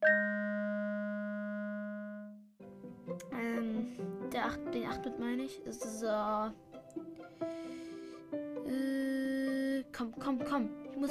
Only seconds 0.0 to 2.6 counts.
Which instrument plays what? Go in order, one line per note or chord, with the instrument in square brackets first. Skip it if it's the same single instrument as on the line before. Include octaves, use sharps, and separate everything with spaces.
[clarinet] G#3 [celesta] D#5 G6 A#6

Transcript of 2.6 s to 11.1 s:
Ähm, der 8, den 8-Bit meine ich. So. Äh, komm, komm, komm. Ich muss